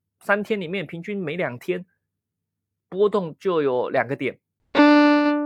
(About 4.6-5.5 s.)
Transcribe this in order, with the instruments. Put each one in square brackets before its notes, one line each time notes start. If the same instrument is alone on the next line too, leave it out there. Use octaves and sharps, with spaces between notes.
[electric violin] D4